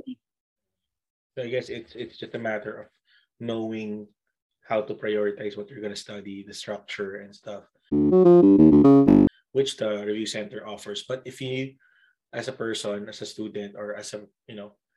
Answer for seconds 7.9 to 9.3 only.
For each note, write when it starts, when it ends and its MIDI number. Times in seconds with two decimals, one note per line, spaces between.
7.91 8.08 38
8.11 8.21 54
8.24 8.41 53
8.42 8.57 43
8.58 8.68 39
8.71 8.79 38
8.84 9.01 49
9.06 9.25 31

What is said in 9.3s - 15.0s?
which the review center offers. But if you, as a person, as a student, or as a you know